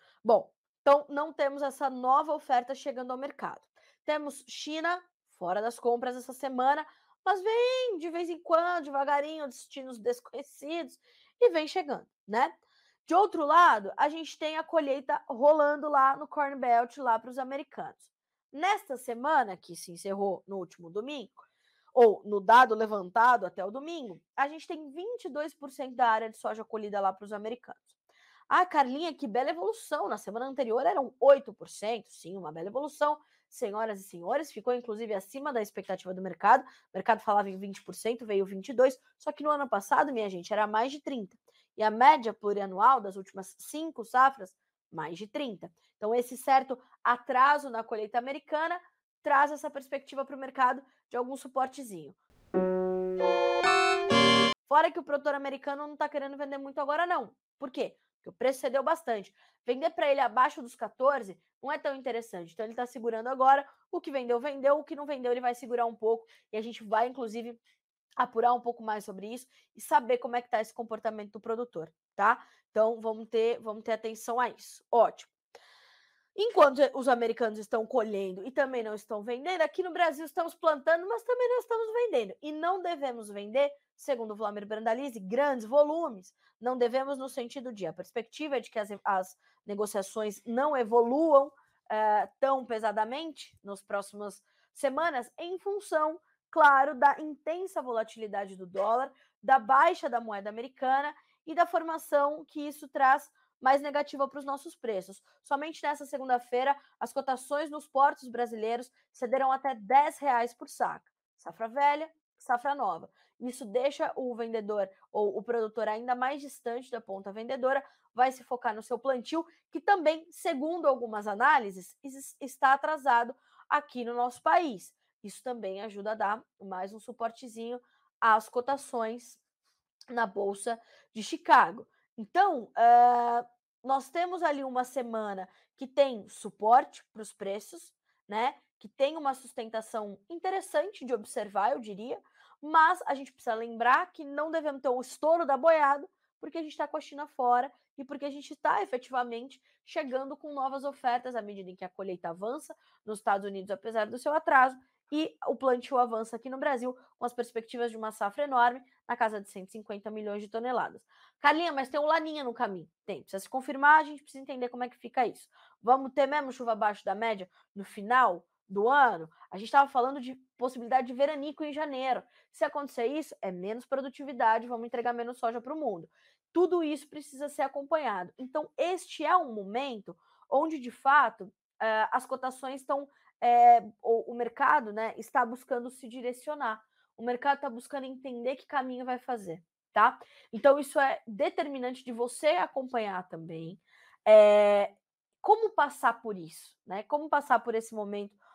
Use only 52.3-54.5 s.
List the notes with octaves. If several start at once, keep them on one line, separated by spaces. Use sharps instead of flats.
F#3 F#4
F4 B4 C#5 A5
G4 F#5 C#6 D6 E6 A6
D#1 A#3 C#5 D5 C6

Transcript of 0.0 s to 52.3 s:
Bom, então não temos essa nova oferta chegando ao mercado. Temos China fora das compras essa semana, mas vem de vez em quando, devagarinho, destinos desconhecidos e vem chegando, né? De outro lado, a gente tem a colheita rolando lá no Corn Belt, lá para os americanos. Nesta semana, que se encerrou no último domingo, ou no dado levantado até o domingo, a gente tem 22% da área de soja colhida lá para os americanos. Ah, Carlinha, que bela evolução. Na semana anterior eram 8%, sim, uma bela evolução. Senhoras e senhores, ficou inclusive acima da expectativa do mercado. O mercado falava em 20%, veio 22%, só que no ano passado, minha gente, era mais de 30%. E a média plurianual das últimas cinco safras, mais de 30%. Então, esse certo atraso na colheita americana traz essa perspectiva para o mercado de algum suportezinho.